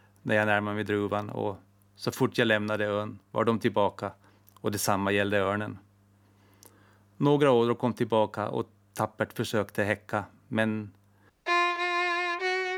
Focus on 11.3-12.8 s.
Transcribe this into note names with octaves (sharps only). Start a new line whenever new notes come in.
F4
F4
F#4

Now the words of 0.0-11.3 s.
när jag närmade mig druvan och så fort jag lämnade ön var de tillbaka och detsamma gällde örnen. Några ådror kom tillbaka och tappert försökte häcka, men